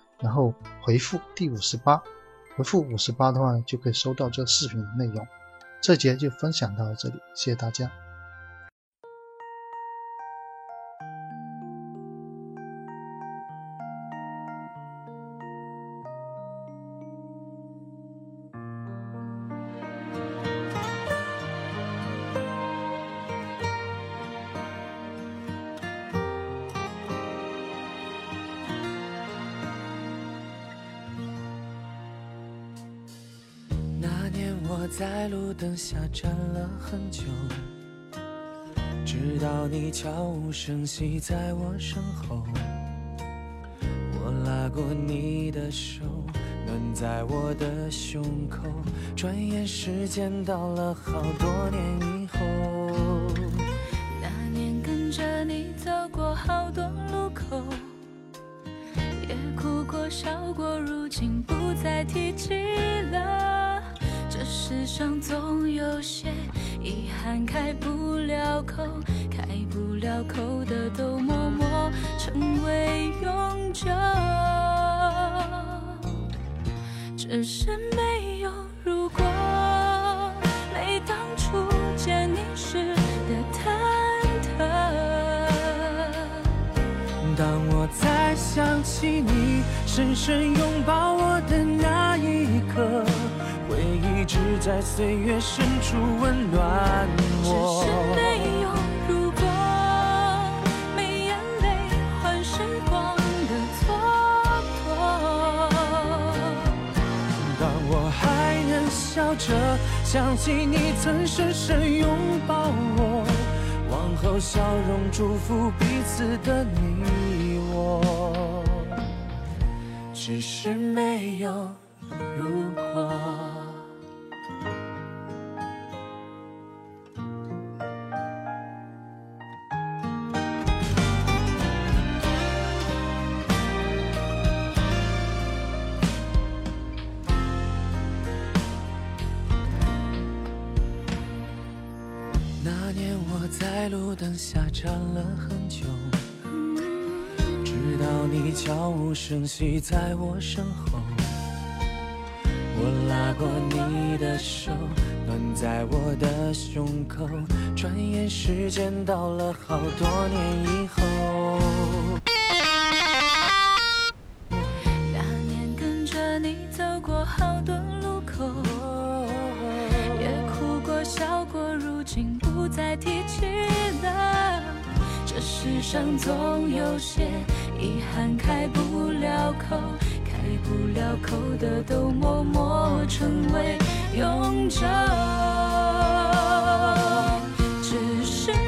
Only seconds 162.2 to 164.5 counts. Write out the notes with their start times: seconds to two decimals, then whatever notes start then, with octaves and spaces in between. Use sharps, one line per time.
162.27 A#4
162.36 A4
162.50 F4
162.60 D4
162.63 D#4
162.92 D#4
163.00 F4
163.06 D#4
163.14 C4
163.20 D4
163.34 D#4
163.42 F4
163.48 G4
163.77 A#4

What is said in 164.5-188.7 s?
那年跟着你走过好多路口，也哭过笑过，如今不再提。世上总有些遗憾开不了口，开不了口的都默默成为永久。只是